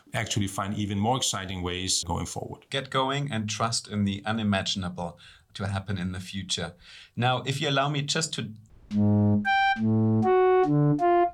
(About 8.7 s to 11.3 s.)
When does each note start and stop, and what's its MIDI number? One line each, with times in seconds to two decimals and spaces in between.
8.93 9.33 44
9.45 9.72 79
9.78 10.20 45
10.24 10.62 66
10.65 10.91 50
11.00 11.23 65